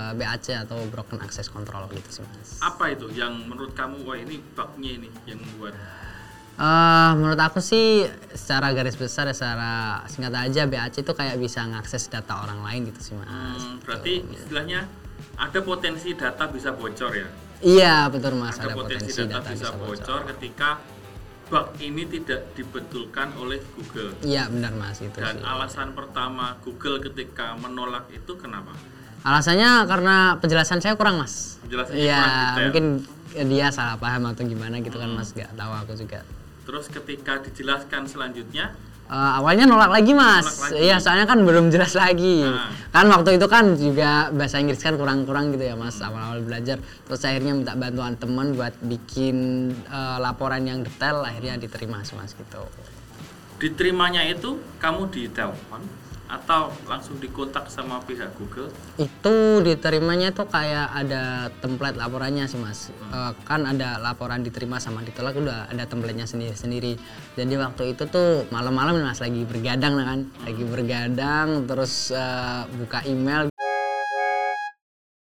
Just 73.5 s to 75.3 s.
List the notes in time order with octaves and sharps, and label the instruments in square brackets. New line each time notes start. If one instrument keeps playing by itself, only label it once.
[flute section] G#4 C#5 F#5 [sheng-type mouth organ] G#5
[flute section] G#4 C#5 F#5